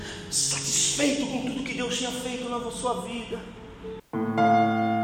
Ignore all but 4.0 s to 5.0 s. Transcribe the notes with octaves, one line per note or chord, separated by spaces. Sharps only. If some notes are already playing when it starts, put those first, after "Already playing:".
A2
A2 F5